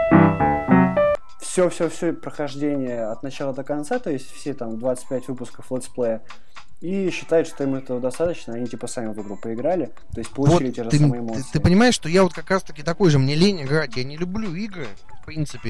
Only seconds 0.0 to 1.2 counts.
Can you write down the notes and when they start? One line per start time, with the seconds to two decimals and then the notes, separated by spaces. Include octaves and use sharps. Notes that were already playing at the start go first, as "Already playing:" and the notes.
Already playing: E5
0.11 G2 E3
0.40 D2
0.68 C3 F#3
0.97 D5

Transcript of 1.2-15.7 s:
все-все-все прохождение от начала до конца, то есть все там 25 выпусков летсплея, и считают, что им этого достаточно, они типа сами в игру поиграли, то есть получили вот те же ты, самые эмоции. Ты, ты понимаешь, что я вот как раз таки такой же, мне лень играть, я не люблю игры, принципе.